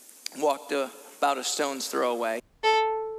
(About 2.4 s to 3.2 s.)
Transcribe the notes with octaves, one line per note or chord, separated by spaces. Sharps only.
A4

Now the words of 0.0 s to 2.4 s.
Walked about a stone's throw away.